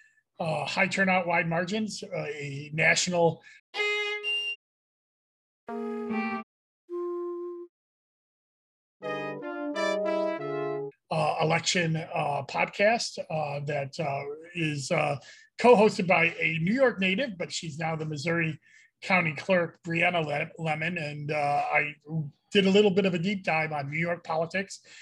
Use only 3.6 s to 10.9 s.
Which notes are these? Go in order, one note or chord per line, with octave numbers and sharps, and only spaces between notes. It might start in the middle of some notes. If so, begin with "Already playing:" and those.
G#4
F7
A#3 G#4
A3 G4
F4
D3 G3 D#4 G#4 B4 D#5
D4 F4
G3 E4 G#4 D5 D#5
E4
D3 F4 G#4 E5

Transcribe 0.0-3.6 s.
uh, high turnout, wide margins, a national